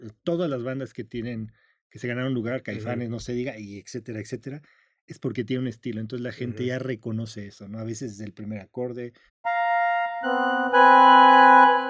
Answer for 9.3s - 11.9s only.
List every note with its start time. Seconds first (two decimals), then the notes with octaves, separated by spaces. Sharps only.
9.46 F5 A#5
10.24 B3 C4 F#6
10.73 C4 B4 G#5 F#6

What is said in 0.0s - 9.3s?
todas las bandas que tienen, que se ganaron lugar, Caifanes, no se diga, y etcétera, etcétera, es porque tiene un estilo. Entonces la gente ya reconoce eso, ¿no? A veces desde el primer acorde,